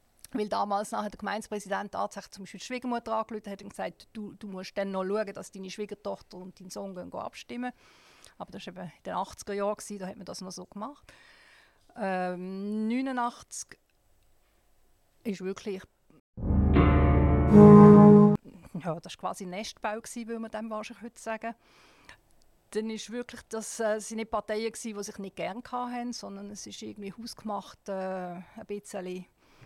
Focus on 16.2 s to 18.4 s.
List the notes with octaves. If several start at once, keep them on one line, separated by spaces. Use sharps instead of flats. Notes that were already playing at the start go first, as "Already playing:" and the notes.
F1 D2 G2
D3 F3 F#3
G2 D#3 G#3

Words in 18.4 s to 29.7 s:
ja, das war quasi Nestbau, würde man dem wahrscheinlich heute sagen. Dann ist wirklich, das äh, sind nicht Parteien, die sich nicht gerne hatten, sondern es ist irgendwie hausgemacht, äh, ein bisschen